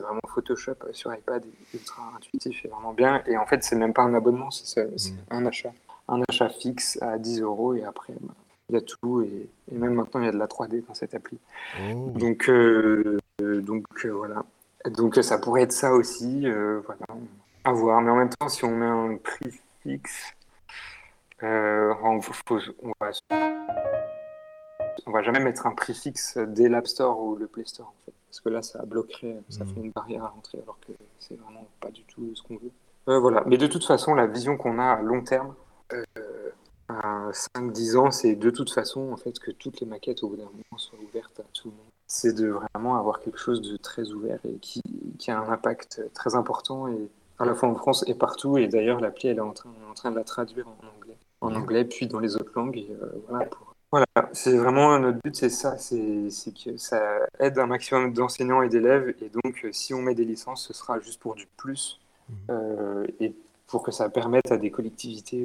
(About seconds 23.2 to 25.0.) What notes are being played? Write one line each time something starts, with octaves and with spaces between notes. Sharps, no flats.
D#4 F5
F5
D#5
C#5
D#5
D#5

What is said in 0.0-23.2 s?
vraiment Photoshop euh, sur iPad, ultra intuitif et vraiment bien. Et en fait, c'est même pas un abonnement, c'est mm. un achat, un achat fixe à 10 euros et après, bah, il y a tout et, même maintenant il y a de la 3D dans cette appli. Oh. Donc, euh, donc voilà. Donc ça pourrait être ça aussi, voilà, à voir. Mais en même temps, si on met un prix fixe, euh, on, va,